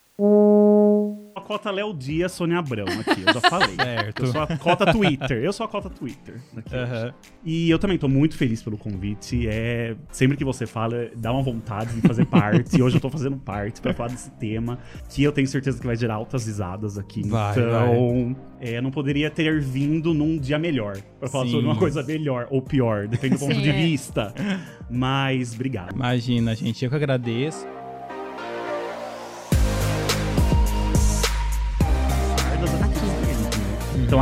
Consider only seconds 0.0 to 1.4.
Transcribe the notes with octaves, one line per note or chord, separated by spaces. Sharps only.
G#3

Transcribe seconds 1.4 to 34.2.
a cota Léo Dias, Sônia Abrão aqui, eu já falei. Certo. Eu sou a cota Twitter, eu sou a cota Twitter. Aqui. Aham. E eu também tô muito feliz pelo convite. É, sempre que você fala, dá uma vontade de fazer parte. e hoje eu tô fazendo parte pra falar desse tema, que eu tenho certeza que vai gerar altas risadas aqui. Vai, então, é, não poderia ter vindo num dia melhor pra falar Sim. sobre uma coisa melhor ou pior, depende do ponto Sim, de é. vista. Mas, obrigado. Imagina, gente, eu que agradeço. Então,